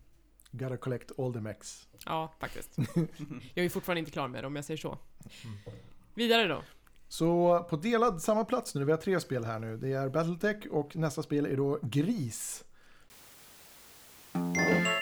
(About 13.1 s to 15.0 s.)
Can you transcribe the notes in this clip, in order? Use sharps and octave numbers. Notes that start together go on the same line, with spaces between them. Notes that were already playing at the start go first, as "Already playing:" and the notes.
F2
E2 G2 D#3 A6 C7
F3 A3
C#5 E5 F7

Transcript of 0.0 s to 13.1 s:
Gotta collect all the mechs. Ja, faktiskt. Jag är fortfarande inte klar med det om jag säger så. Vidare då. Så på delad samma plats nu, vi har tre spel här nu. Det är Battletech och nästa spel är då Gris.